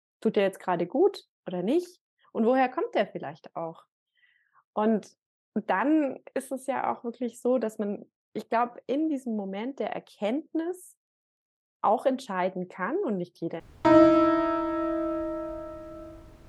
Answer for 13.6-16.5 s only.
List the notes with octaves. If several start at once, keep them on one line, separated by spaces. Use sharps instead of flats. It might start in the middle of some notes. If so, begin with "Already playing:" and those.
D#4 E4